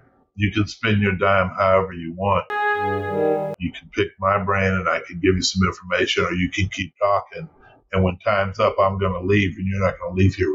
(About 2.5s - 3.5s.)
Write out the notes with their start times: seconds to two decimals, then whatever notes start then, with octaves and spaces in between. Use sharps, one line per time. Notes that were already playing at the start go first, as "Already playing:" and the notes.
Already playing: G#4
2.73 G2
3.06 D#3 G3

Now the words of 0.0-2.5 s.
You can spend your dime however you want.